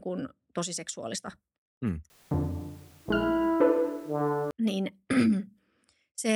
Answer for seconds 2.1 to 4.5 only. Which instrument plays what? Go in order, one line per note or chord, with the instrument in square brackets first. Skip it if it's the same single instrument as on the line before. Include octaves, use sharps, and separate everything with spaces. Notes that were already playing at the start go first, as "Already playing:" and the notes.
[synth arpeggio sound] F2 D3
[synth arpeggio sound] A#1 G#3 F6 [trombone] E4
[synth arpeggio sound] D4 A4 B4
[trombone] D3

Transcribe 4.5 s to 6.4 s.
Niin se,